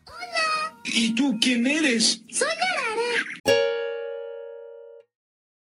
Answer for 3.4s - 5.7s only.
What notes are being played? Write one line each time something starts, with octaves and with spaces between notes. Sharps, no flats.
A#4 C#5 D5 G#5